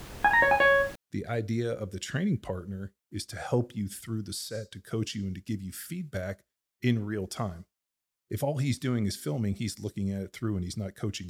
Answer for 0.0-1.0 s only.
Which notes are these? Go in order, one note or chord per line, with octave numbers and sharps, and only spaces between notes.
G#5
A#5
C#5
G#5
C#5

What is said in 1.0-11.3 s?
The idea of the training partner is to help you through the set, to coach you and to give you feedback in real time. If all he's doing is filming, he's looking at it through and he's not coaching